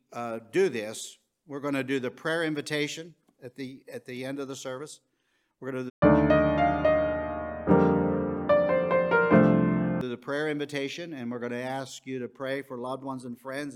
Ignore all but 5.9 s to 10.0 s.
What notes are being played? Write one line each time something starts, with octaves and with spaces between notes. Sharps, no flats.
D#2 D3 A3 D#4 D5
D#5
F5
D#5
F2 D3 G3 A#3
D5
C5
C5
A#4
C2 C3 F3 A3 D4 C5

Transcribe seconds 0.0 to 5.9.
uh, do this, we're going to do the prayer invitation at the, at the end of the service. We're going to